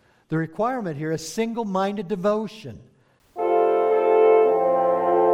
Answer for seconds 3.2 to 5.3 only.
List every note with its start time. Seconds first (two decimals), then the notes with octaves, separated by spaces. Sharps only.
3.37 C3 G3 C4 F4 A4
3.91 F4 A4
4.44 A2 F3 C4
4.98 F4 A4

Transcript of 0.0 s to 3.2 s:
The requirement here is single minded devotion